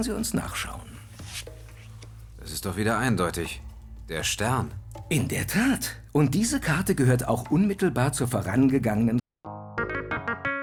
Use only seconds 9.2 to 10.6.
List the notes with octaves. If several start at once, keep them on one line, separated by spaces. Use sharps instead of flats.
G#2 D#3
G#1 A#3
D#4
C#4
F#2 C#3 A#3 D#4
A#3
C#4